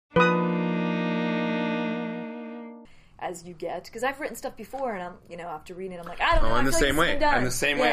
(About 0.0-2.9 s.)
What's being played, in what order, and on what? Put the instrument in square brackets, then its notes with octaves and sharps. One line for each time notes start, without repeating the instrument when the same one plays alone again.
[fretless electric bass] F3 [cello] A#3 [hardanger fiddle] D4 D#4 [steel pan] B4 D#6